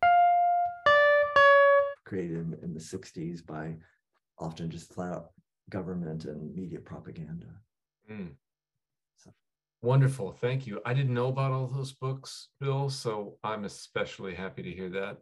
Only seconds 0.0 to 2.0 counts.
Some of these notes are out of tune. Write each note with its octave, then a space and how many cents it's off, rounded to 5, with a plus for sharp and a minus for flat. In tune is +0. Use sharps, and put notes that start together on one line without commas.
F5 +10
D5 -10
C#5 +25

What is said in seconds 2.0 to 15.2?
created in, in the 60s by often just flat out government and media propaganda. Mm. Wonderful. Thank you. I didn't know about all those books, Bill, so I'm especially happy to hear that